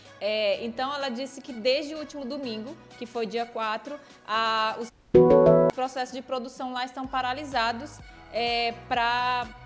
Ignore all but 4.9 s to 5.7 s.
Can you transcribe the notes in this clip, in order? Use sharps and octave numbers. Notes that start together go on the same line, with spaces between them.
E3 B3 F#4 B4
A4 C#5
E3 B3 B4 E5